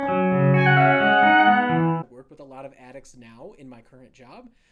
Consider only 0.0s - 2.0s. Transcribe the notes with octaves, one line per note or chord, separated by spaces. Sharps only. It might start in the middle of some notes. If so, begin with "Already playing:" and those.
Already playing: C#4
F#3
C#3
F#4 G#5
F#5
C#4 E5
F#5
G#3
D#4
B3
E3